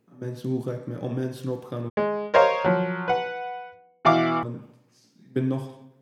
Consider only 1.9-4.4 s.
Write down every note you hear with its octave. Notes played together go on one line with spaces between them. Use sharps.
G#3
A#4 C5 C#5 D#5 F5
F3 F#3
B4 F#5
B2 E3 E4 F5 D6